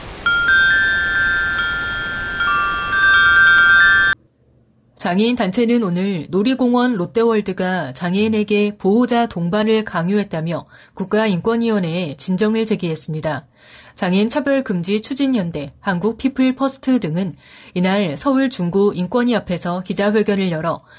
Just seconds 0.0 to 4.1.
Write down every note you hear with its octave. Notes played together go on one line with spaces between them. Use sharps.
F6
G6
A6
G6
F6
F6
D6
G6
G6
F6
F6
G6
F6
F6
G6
A6